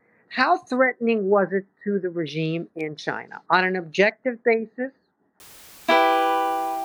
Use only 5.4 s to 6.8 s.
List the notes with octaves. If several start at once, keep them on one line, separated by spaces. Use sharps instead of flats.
E4 G4 B4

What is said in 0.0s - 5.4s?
How threatening was it to the regime in China? On an objective basis,